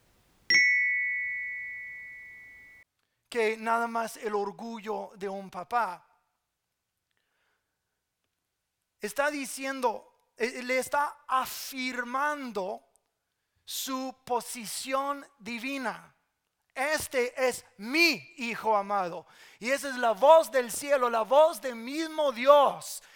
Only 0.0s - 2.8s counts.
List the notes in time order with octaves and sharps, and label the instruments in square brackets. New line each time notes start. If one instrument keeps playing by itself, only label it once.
[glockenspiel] B6 C#7